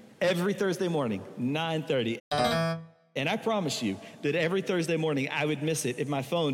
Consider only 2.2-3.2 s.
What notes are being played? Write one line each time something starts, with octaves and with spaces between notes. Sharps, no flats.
D3
B2
A#3
E3